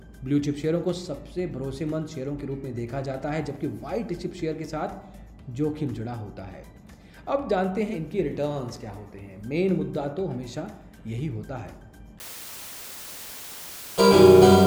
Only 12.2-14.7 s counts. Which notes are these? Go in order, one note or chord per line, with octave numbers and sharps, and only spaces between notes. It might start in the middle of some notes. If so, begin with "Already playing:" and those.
F3 G3 E4 A#4
F#2 B2 D#3 E3 G3
F#2 F#3 G3 B3 D#4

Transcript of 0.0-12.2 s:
ब्लू चिप शेयरों को सबसे भरोसेमंद शेयरों के रूप में देखा जाता है, जबकि व्हाइट चिप शेयर के साथ जोखिम जुड़ा होता है। अब जानते हैं इनके रिटर्न्स क्या होते हैं। मेन मुद्दा तो हमेशा यही होता है।